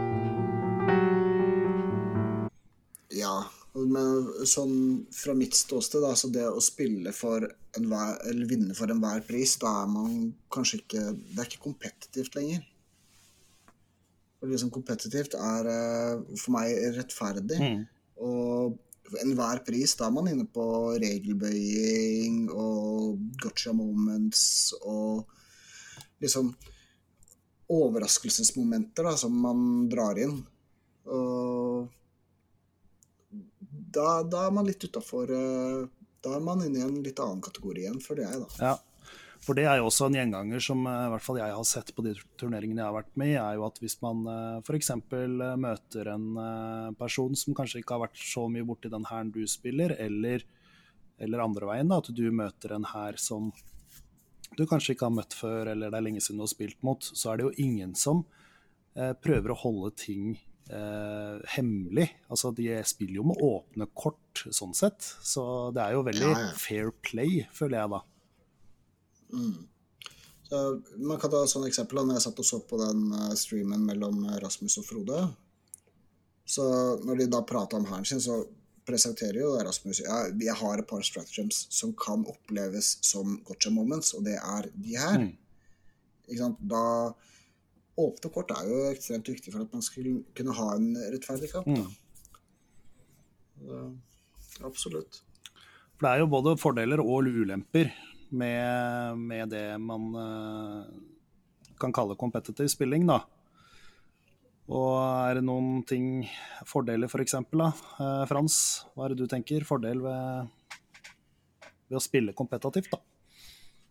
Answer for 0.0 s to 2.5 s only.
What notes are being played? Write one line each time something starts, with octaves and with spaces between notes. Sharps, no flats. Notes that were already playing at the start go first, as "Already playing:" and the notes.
Already playing: A#2 G4
A2
F#3
F#3
G4
F#3 G3 F#4
G3
G3
F#3
A2
A2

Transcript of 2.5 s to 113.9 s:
Ja, men sånn fra mitt ståsted, da, så det å spille for enhver, eller vinne for enhver pris, da er man kanskje ikke Det er ikke kompetitivt lenger. For det som kompetitivt er eh, for meg rettferdig. Mm. Og enhver pris, da er man inne på regelbøying og gotcha moments og liksom overraskelsesmomenter da, som man drar inn. Og da, da er man litt utafor Da er man inne i en litt annen kategori igjen, føler jeg, da. Ja, for det er jo også en gjenganger som eh, i hvert fall jeg har sett på de turneringene jeg har vært med i, er jo at hvis man f.eks. møter en eh, person som kanskje ikke har vært så mye borti den hæren du spiller, eller, eller andre veien, da, at du møter en hær som du kanskje ikke har møtt før, eller det er lenge siden du har spilt mot, så er det jo ingen som eh, prøver å holde ting eh, hemmelig. Altså, de spiller jo med åpne kort, sånn sett. Så det er jo veldig Ja, ja. fair play, føler jeg da. Så man kan ta et sånt eksempel når jeg satt og så på den eh, streamen mellom Rasmus og Frode. Så når de da prata om hæren sin, så presenterer jo Rasmus ja, jeg har et par stratagems som kan oppleves som gotcha moments, og det er de her. Mm. Da Åpne kort er jo ekstremt viktig for at man skulle kunne ha en rettferdig kamp. Mm. Så, absolutt. For det er jo både fordeler og ulemper med, med det man eh, kan kalle competitive spilling, da. Og er det noen ting, fordeler f.eks., for da? Eh, Frans, hva er det du tenker? Fordel ved, ved å spille kompetitivt, da?